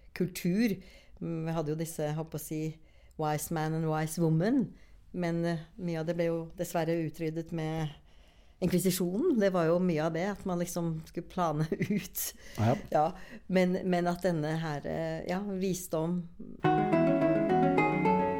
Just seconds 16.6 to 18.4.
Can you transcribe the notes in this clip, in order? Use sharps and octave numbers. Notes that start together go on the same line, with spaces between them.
D#3 F#4
G#3
E2 E4
C#4
D#3 E4
G#3
E2 F#4
C#4
D#3 G#4
F#3
F#2 A4
C#4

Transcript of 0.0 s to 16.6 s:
kultur. Vi hadde jo disse, jeg håper å si, wise man and wise woman. Men eh, mye av det ble jo dessverre utryddet med inkvisisjonen. Det var jo mye av det, at man liksom skulle plane ut. Ja. Ja, men, men at denne her eh, ja, visdom,